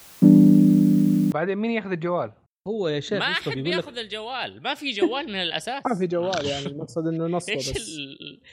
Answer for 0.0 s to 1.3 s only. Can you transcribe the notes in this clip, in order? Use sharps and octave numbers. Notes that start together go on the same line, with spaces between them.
E3 G3 B3 D4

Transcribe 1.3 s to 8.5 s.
بعدين مين ياخذ الجوال؟ هو يا شيخ ما أحد بياخذ الجوال. ما في جوال من الأساس. ما في جوال يعني المقصد إنه نصبه إيش ال...